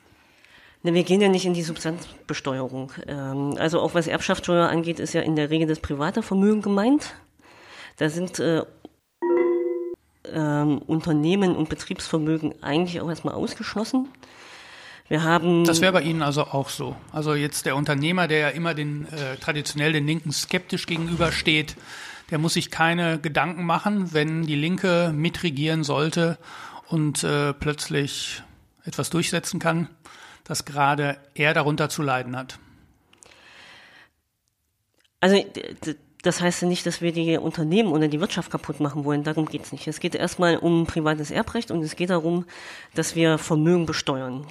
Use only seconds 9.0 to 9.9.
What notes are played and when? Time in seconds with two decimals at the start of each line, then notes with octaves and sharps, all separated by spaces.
9.22 F4
9.30 B4
9.37 F#4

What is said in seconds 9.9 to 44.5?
ähm, Unternehmen und Betriebsvermögen eigentlich auch erstmal ausgeschlossen. Wir haben das wäre bei Ihnen also auch so. Also jetzt der Unternehmer, der ja immer den äh, traditionell den Linken skeptisch gegenübersteht, der muss sich keine Gedanken machen, wenn die Linke mitregieren sollte und äh, plötzlich etwas durchsetzen kann, dass gerade er darunter zu leiden hat. Also das heißt ja nicht, dass wir die Unternehmen oder die Wirtschaft kaputt machen wollen. Darum geht's nicht. Es geht erstmal um privates Erbrecht und es geht darum, dass wir Vermögen besteuern.